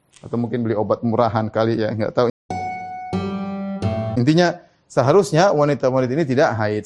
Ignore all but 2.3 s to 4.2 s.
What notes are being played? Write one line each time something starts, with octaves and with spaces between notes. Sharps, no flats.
F#5
G3
A2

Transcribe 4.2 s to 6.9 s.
Intinya seharusnya wanita-wanita ini tidak haid.